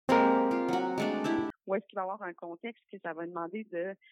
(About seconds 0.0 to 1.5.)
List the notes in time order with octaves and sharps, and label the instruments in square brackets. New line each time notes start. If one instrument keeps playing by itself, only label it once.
[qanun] G#3 A#3 G4 [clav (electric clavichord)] C4 A#4
[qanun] F4 G4
F#3 F#4
G#3 A3 D4
E4 G4 E5